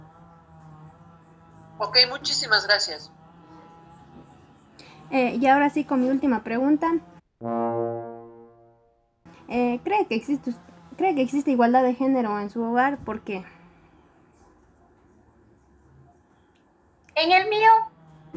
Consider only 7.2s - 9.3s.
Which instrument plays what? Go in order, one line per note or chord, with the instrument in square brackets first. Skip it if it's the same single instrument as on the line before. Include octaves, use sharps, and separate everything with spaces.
[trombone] A#2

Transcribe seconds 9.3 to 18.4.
Eh, ¿cree, que existe, ¿Cree que existe igualdad de género en su hogar? ¿Por qué? En el mío,